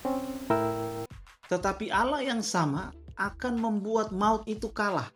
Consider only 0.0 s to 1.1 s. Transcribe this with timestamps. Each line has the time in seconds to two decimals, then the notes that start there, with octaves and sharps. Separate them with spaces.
0.05 C4 C#4
0.50 A2 E4 A#4 G5 E6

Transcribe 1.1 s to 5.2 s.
Tetapi Allah yang sama akan membuat maut itu kalah.